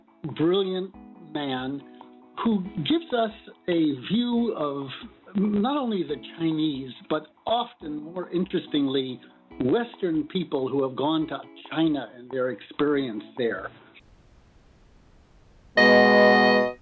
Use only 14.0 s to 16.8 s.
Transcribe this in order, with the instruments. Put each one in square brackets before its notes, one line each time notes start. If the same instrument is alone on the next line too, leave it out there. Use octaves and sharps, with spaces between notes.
[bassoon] B2 [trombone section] G#3 B3 [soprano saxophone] D#5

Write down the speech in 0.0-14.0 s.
brilliant man who gives us a view of not only the Chinese, but often more interestingly, Western people who have gone to China and their experience there.